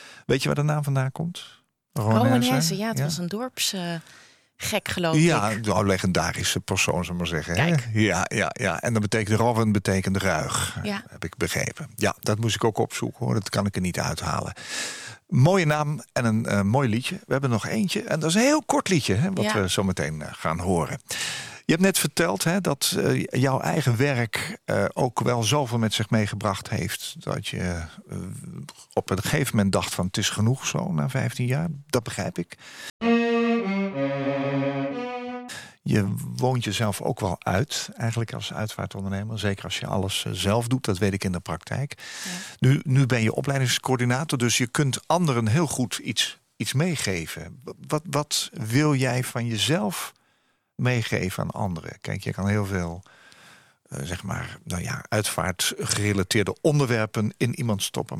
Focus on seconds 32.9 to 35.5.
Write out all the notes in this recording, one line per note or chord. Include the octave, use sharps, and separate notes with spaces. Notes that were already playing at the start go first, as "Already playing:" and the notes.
A#3
G3
C#3
B3